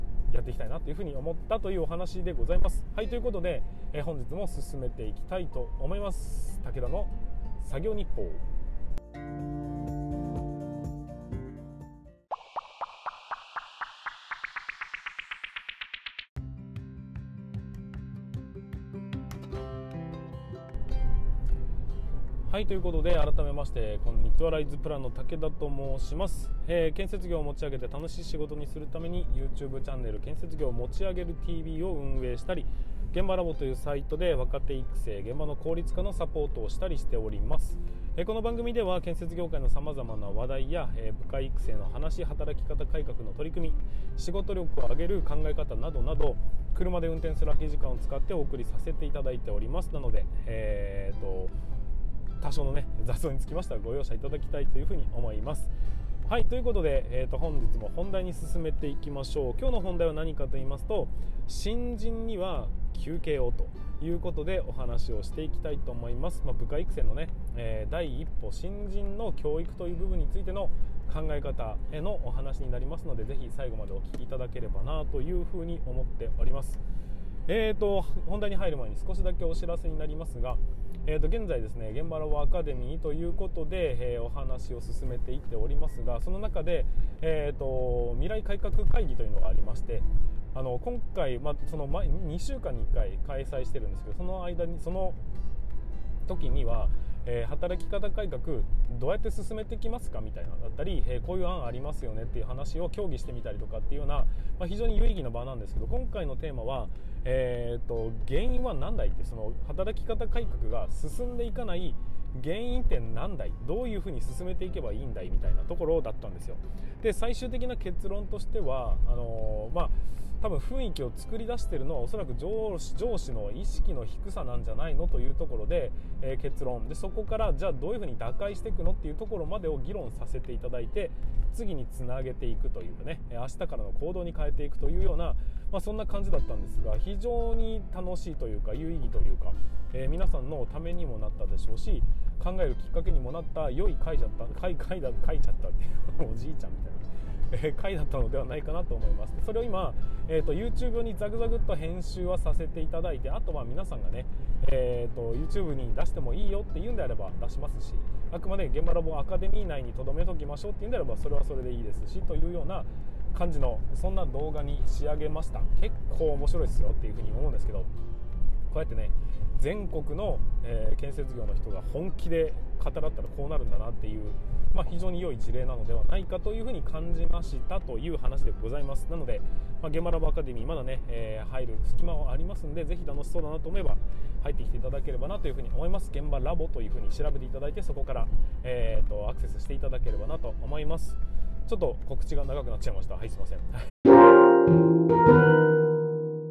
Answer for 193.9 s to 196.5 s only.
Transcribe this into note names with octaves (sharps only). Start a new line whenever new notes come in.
C#4 F4 G4 A#4 C5
E3
A#4
D#3 B3 B4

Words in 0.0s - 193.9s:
やっていきたいなというふうに思ったというお話でございます。はいということで、えー、本日も進めていきたいと思います。武田の作業日報はいということで改めましてこんにちは。ライズプランの武田と申します、えー、建設業を持ち上げて楽しい仕事にするために YouTube チャンネル建設業を持ち上げる TV を運営したり 現場ラボというサイトで若手育成現場の効率化のサポートをしたりしております、えー、この番組では建設業界のさまざまな話題や、えー、部下育成の話働き方改革の取り組み仕事力を上げる考え方などなど車で運転する空き時間を使ってお送りさせていただいております。なのでえ、っと多少のね雑音につきましてはご容赦いただきたいというふうに思います。はいということで、えー、と本日も本題に進めていきましょう。今日の本題は何かと言いますと新人には休憩をということでお話をしていきたいと思います、まあ、部下育成のね、えー、第一歩新人の教育という部分についての考え方へのお話になりますのでぜひ最後までお聞きいただければなというふうに思っております。えーと、本題に入る前に少しだけお知らせになりますが、えーと、現在ですね現場ラボアカデミーということで、えー、お話を進めていっておりますがその中で、えーと、未来改革会議というのがありまして あの今回、まその前2週間に1回開催してるんですけどその間にその 時には、えー、働き方改革どうやって進めていきますかみたいなだったり、えー、こういう案ありますよねっていう話を協議してみたりとかっていうような、まあ、非常に有意義な場なんですけど今回のテーマは、えーと、原因は何だいってその働き方改革が進んでいかない原因って何だい？どういうふうに進めていけばいいんだいみたいなところだったんですよ。で最終的な結論としてはあのー、まあ多分雰囲気を作り出しているのはおそらく上司上司の意識の低さなんじゃないのというところで、えー、結論。でそこからじゃあどういうふうに打開していくのっていうところまでを議論させていただいて次につなげていくというね明日からの行動に変えていくというような、まあ、そんな感じだったんですが非非常に楽しいというか有意義というか、えー、皆さんのためにもなったでしょうし考えるきっかけにもなった良い回じゃった 回回だ書いちゃったっていうおじいちゃんみたいな。え回だったのではないかなと思いますそれを今、えーと、YouTube にザクザクっと編集はさせていただいてあとは皆さんがね、えーと、YouTube に出してもいいよっていうんであれば出しますし あくまで現場ラボアカデミー内にとどめときましょうっていうんであればそれはそれでいいですしというような感じのそんな動画に仕上げました。結構面白いですよっていうふうに思うんですけどこうやってね全国の、え、建設業の人が本気で語らったらこうなるんだなっていう、まあ、非常に良い事例なのではないかというふうに感じましたという話でございます。なので、まあ、ゲマラボアカデミーまだね、えー、入る隙間はありますんでぜひ楽しそうだなと思えば入ってきていただければなというふうに思います。現場ラボというふうに調べていただいてそこから、えーとアクセスしていただければなと思います。ちょっと告知が長くなっちゃいました。はい、すいません。